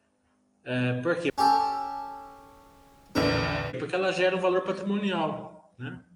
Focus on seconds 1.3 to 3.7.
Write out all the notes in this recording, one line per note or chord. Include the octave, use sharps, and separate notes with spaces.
C#4 G4 A4
A#1 E2 D3 A#4